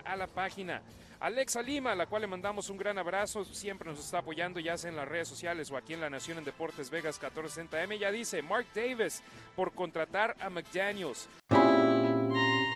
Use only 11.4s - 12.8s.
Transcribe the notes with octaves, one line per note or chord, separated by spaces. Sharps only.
A#2 C4 C#4 E4 G4 G#4 B5
A#5 C6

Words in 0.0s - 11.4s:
a la página. Alexa Lima, a la cual le mandamos un gran abrazo, siempre nos está apoyando ya sea en las redes sociales o aquí en la Nación en Deportes Vegas 1460M. Ya dice Mark Davis por contratar a McDaniels.